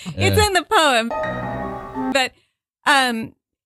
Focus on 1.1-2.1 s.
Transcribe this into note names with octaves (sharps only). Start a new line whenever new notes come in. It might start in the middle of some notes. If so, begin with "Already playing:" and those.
D#5 A5 D#6
B1 B3 A#6
C2 G#5
G4 C#6
C4 G#4 A5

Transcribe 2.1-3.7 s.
But, um,